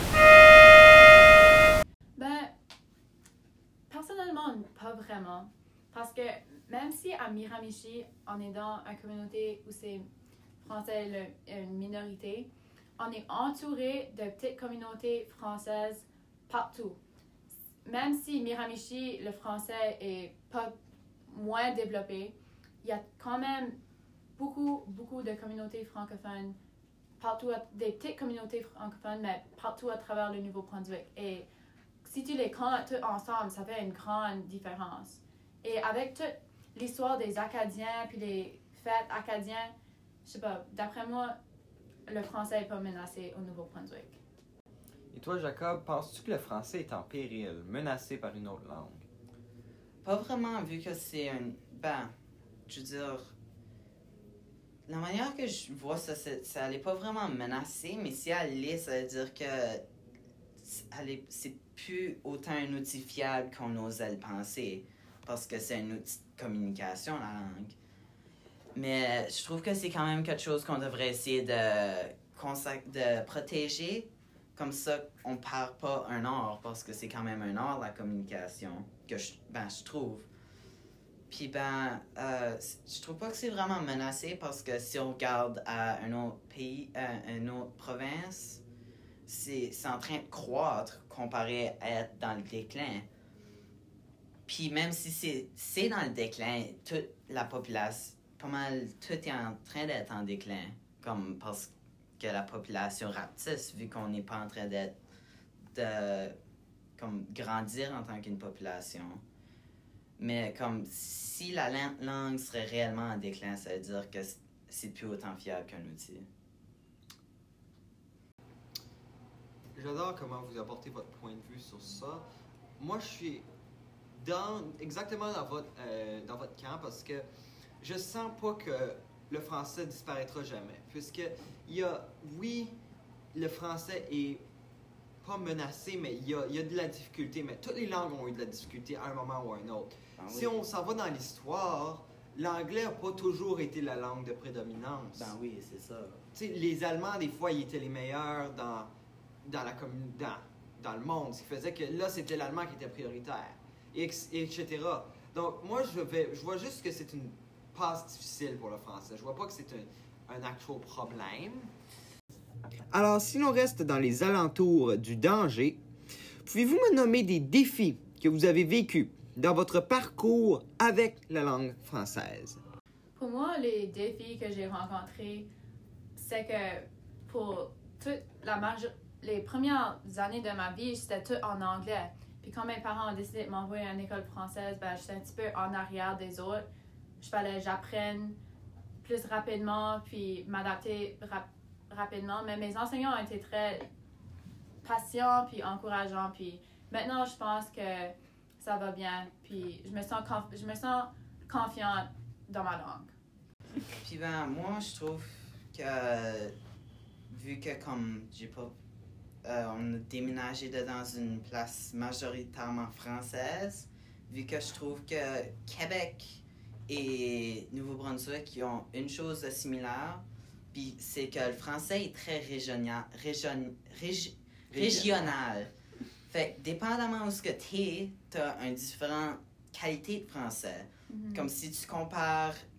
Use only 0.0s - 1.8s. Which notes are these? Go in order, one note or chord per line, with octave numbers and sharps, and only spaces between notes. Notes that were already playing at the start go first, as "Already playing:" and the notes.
D#5 F5